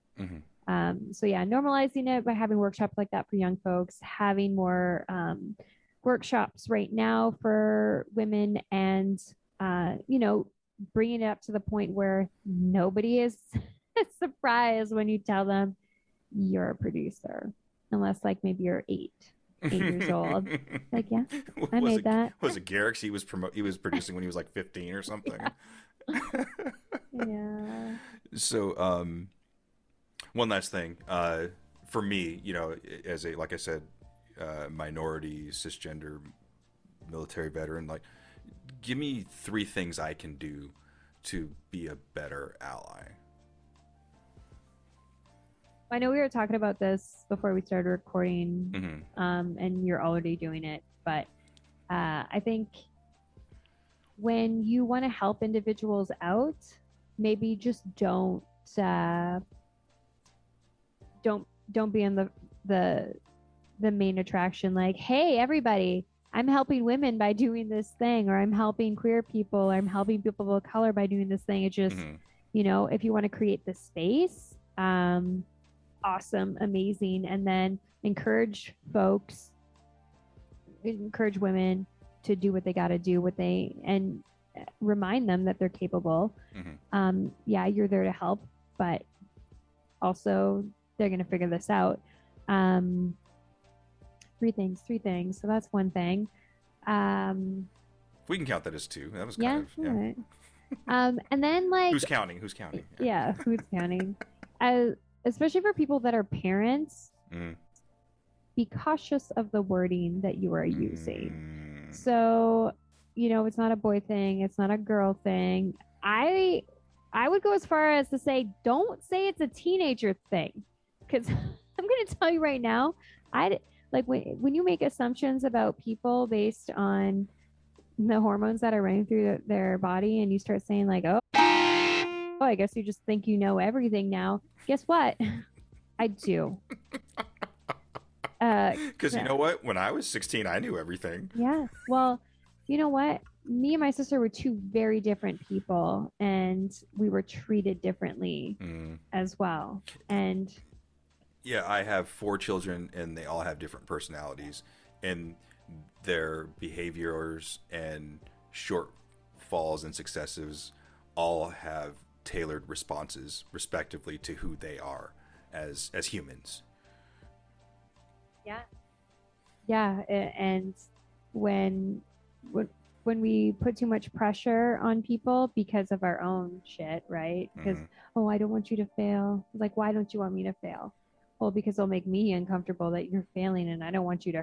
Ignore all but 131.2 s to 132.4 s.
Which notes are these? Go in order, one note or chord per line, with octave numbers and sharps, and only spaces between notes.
D#4 F4 G4 A4 G#5